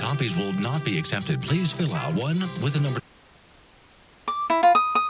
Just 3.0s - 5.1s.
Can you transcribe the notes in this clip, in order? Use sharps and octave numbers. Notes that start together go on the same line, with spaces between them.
D6
E4
F4
D#6
D#6